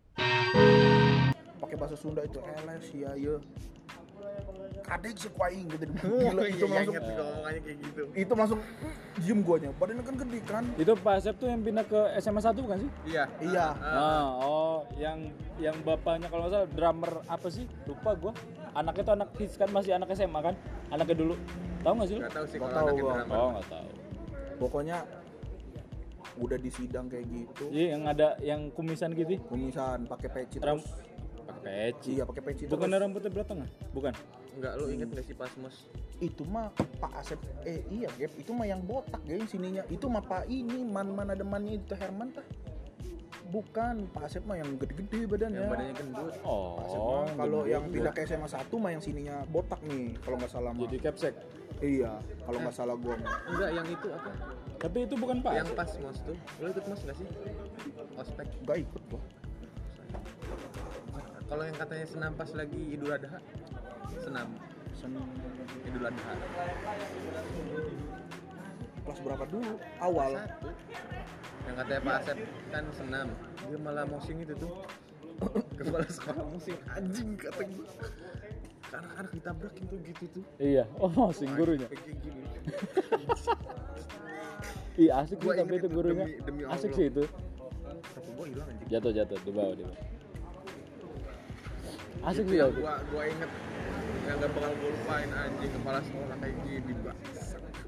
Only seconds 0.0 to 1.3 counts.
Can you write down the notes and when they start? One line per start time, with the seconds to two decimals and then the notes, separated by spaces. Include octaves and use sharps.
0.19 F#4 D#5 A#5 G6
0.54 E2 C3 G#3 B4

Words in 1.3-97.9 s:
pakai bahasa Sunda itu eles ya ya kadek si kuaing gitu gila itu iya, langsung inget juga ngomongannya kayak gitu itu langsung diem guanya badannya kan gede kan Itu Pak Asep tuh yang pindah ke SMA 1 bukan sih? iya iya Ah, oh, yang yang bapaknya kalau nggak salah drummer apa sih? Lupa gua. Anaknya tuh anak hits kan masih anak SMA kan? Anaknya dulu. Tahu nggak sih lu? nggak tahu sih Nggak kalau tahu anaknya gua. drama Oh, nggak tahu. pokoknya udah di sidang kayak gitu Iya, yang ada yang kumisan gitu. kumisan pakai peci Ram terus pakai peci. iya pakai peci Bukan terus rambutnya tengah? Bukan. nggak lo inget nggak sih pas mos itu mah Pak Asep eh iya Gap itu mah yang botak geng sininya itu mah Pak ini man man ada mannya itu Herman tah bukan Pak Asep mah yang gede-gede badannya yang badannya gendut Oh. Pak Asep mah kalau yang pindah ke SMA 1 mah yang sininya botak nih kalau nggak salah mah jadi capsek. Iya kalau nggak salah gua enggak yang itu apa? Tapi itu bukan Pak. yang pas mos tuh. Lo ikut mos nggak sih? Ospek. Nggak ikut gua. Kalau yang katanya senam pas lagi idul adha? Senam. Sen idul adha. Kelas berapa dulu? Awal. Satu. Yang katanya Pak Asep kan senam. Dia malah mosing itu tuh. Kepala sekolah mosing. Anjing kata gue anak-anak ditabrakin tuh gitu tuh Iya. Oh, sing gurunya. Ih, asik sih Gua tapi itu itu, gurunya. demi- demi asik Allah. sih itu. tapi gue hilang anjing Jatuh jatuh di bawah di bawah. Asik Itu sih aku. gua gua inget yang gak bakal gue lupain anjing kepala sekolah kayak gini mbak